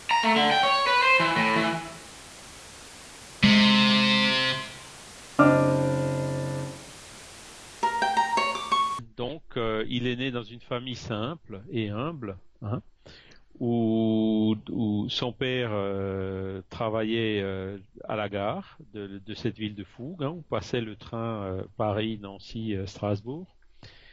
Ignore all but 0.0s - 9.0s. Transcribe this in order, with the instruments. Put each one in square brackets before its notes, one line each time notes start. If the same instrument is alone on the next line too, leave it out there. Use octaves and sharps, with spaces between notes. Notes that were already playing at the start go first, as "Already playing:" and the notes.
[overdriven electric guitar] A#5
A3
D3
G5
C#5
B4
C5
E3
A2
E3
[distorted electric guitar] C3 [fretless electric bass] G#3
[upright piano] F#1 C4 D4 D#5 D6 F6
[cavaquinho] A#4
G5
A#5
C#5
D6
C#6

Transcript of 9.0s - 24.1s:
donc euh, il est né dans une famille simple et humble, hein, où, son père travaillait à la gare de, cette ville de Fougue, hein, où passait le train Paris-Nancy-Strasbourg.